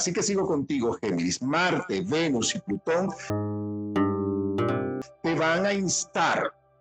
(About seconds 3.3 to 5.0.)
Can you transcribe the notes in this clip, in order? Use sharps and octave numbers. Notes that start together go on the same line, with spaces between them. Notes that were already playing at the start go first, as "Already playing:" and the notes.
Already playing: G#2
G2
A#2
C3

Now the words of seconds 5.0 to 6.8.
te van a instar